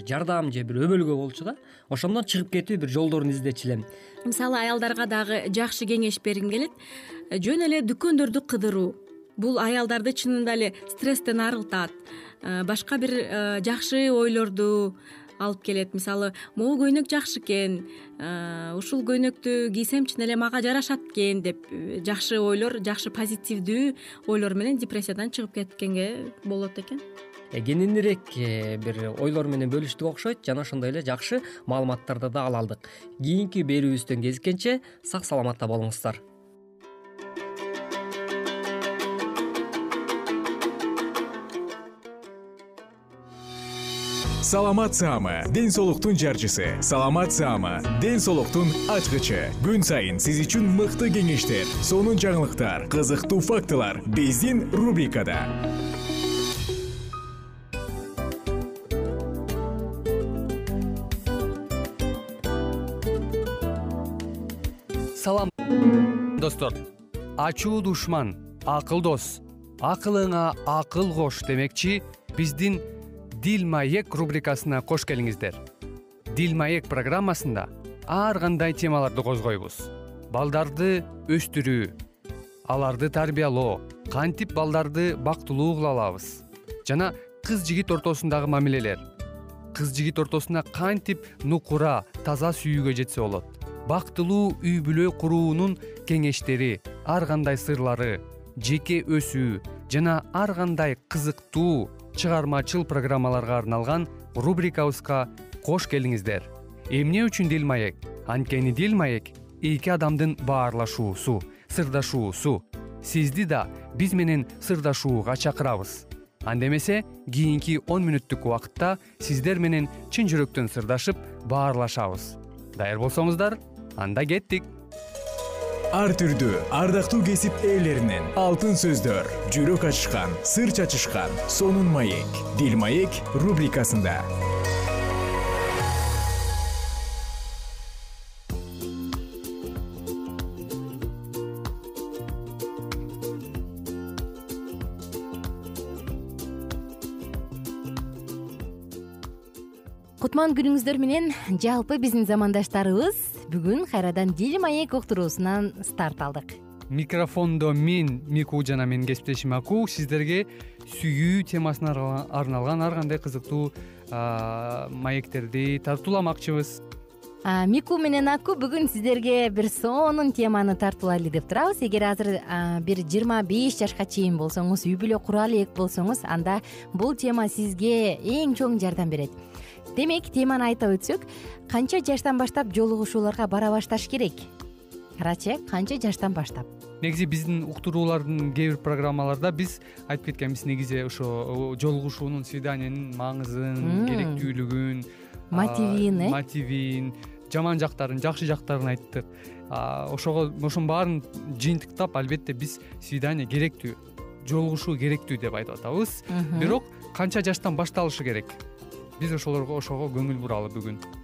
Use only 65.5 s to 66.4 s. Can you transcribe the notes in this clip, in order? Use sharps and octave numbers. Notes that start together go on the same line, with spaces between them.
C#4
B3
A#3
B3